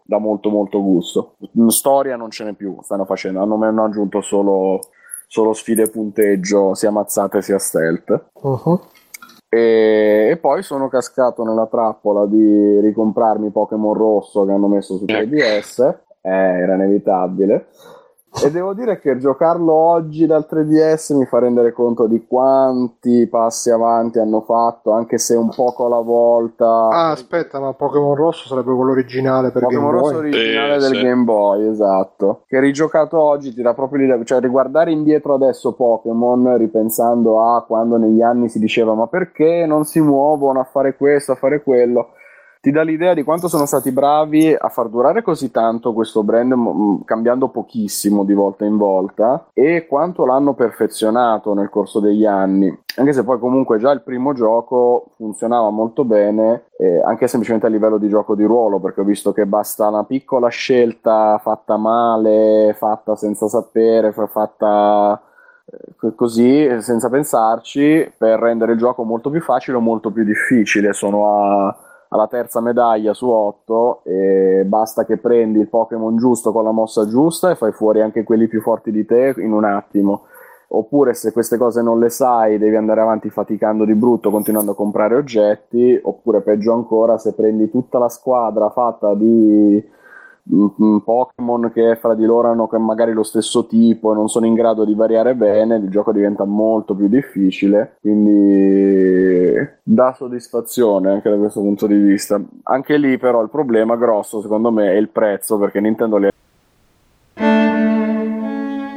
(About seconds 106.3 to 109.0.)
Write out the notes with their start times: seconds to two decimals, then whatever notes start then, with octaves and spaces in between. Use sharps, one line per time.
107.38 A3 D4
107.72 A3
108.41 C#4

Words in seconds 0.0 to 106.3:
Dà molto molto gusto. In storia non ce n'è più, stanno facendo, hanno, hanno aggiunto solo, solo sfide punteggio, sia mazzate sia stealth. Mhm. E, e poi sono cascato nella trappola di ricomprarmi Pokémon rosso che hanno messo su 3DS, eh, era inevitabile. E devo dire che giocarlo oggi dal 3DS mi fa rendere conto di quanti passi avanti hanno fatto, anche se un poco alla volta. Ah, aspetta, ma Pokémon Rosso sarebbe quello originale per Pokémon Rosso originale Sì, del sì. Game Boy, esatto. Che rigiocato oggi ti dà proprio l'idea, cioè riguardare indietro adesso Pokémon, ripensando a quando negli anni si diceva ma perché non si muovono a fare questo, a fare quello, ti dà l'idea di quanto sono stati bravi a far durare così tanto questo brand, m- cambiando pochissimo di volta in volta, e quanto l'hanno perfezionato nel corso degli anni. Anche se poi comunque già il primo gioco funzionava molto bene, eh, anche semplicemente a livello di gioco di ruolo, perché ho visto che basta una piccola scelta fatta male, fatta senza sapere, fa- fatta eh, così, senza pensarci, per rendere il gioco molto più facile o molto più difficile. Sono a- alla terza medaglia su 8 e basta che prendi il Pokémon giusto con la mossa giusta e fai fuori anche quelli più forti di te in un attimo. Oppure se queste cose non le sai, devi andare avanti faticando di brutto, continuando a comprare oggetti, oppure peggio ancora, se prendi tutta la squadra fatta di Pokémon che fra di loro hanno magari lo stesso tipo e non sono in grado di variare bene, il gioco diventa molto più difficile, quindi dà soddisfazione anche da questo punto di vista. Anche lì però il problema grosso secondo me è il prezzo perché Nintendo li ha